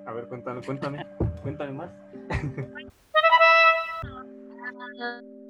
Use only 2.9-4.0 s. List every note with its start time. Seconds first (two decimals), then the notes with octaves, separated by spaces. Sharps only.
3.14 D#5
3.22 E5
3.31 B5
3.39 E5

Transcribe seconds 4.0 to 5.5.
Ah,